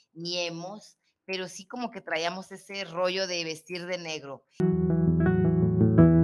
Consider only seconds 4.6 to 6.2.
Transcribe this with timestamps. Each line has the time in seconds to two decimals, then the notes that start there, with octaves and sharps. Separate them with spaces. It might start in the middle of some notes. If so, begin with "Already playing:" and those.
Already playing: E3 F#3 F#4
4.72 E2
4.90 E3
5.08 E2
5.20 E4
5.26 A2 F#3 F#4
5.44 E3
5.63 A2
5.80 A2
5.98 E2 E3 E4